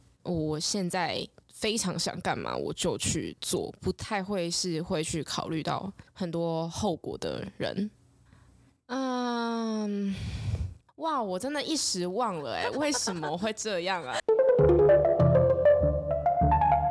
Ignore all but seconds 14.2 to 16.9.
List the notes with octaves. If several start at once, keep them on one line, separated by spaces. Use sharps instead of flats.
A4
C5
B4
D2 D3 G#4
F4
G#4
D5
E5
F2 C3 E3 D5
C5
C5
D5
D2 D3
E5
F5
D2 D3
A5
G#5
F5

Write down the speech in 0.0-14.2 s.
我现在非常想干嘛我就去做，不太会是会去考虑到很多后果的人。嗯，哇，我真的一时忘了哎、欸，为什么会这样啊？